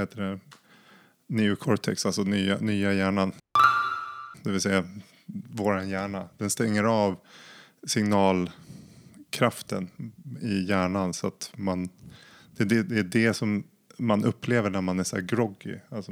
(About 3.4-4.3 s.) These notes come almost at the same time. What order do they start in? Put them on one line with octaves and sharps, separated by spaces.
D6 E6 F6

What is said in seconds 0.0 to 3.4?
heter det? Neocortex, alltså nya, nya hjärnan,